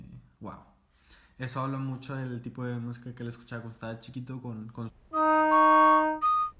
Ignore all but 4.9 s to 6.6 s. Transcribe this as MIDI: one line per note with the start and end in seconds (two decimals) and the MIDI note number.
5.14 6.17 63
5.14 5.41 87
5.51 5.98 85
6.22 6.44 87